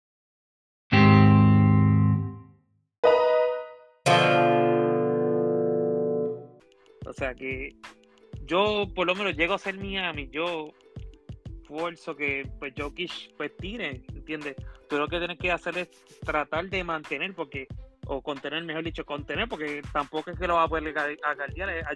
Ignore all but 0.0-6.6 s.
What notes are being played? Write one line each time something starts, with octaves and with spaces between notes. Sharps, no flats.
D#2 G#2 C4 G4
B4 D#5 A#5
B2 D3 F3